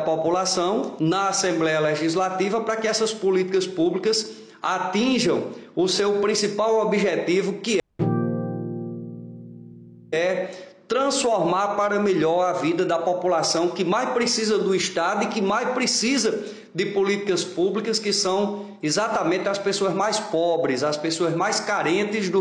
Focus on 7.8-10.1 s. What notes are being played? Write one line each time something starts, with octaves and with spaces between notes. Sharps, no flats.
A#2 D#3 F3 G4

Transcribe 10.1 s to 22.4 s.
é transformar para melhor a vida da população que mais precisa do Estado e que mais precisa de políticas públicas, que são exatamente as pessoas mais pobres, as pessoas mais carentes do